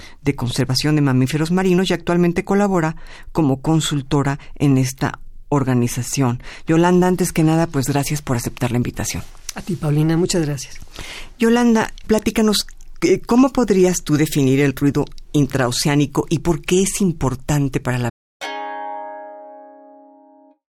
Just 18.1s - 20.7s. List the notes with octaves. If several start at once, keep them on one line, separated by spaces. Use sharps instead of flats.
C#4 D#4 F#4 G#4